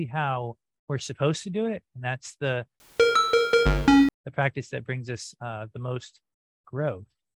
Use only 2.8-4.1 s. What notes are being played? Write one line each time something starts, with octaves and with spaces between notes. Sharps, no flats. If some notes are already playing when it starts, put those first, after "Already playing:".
A#4
E6
A#4
A#4
G1
C#4